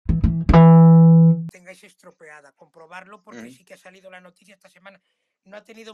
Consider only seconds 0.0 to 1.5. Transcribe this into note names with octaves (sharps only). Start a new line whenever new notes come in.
E3
E3
D#3
E3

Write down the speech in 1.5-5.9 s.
tengáis estropeada. Comprobarlo porque sí que ha salido la noticia esta semana. No ha tenido